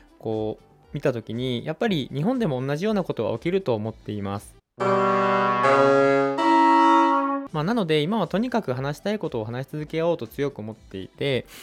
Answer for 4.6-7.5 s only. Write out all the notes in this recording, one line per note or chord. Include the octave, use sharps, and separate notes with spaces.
B2 G3 G#4
C#3 G#5
C#4 E4 A#5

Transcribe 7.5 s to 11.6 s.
まあ、なので、今はとにかく話したいことを話し続けようと強く思っていて、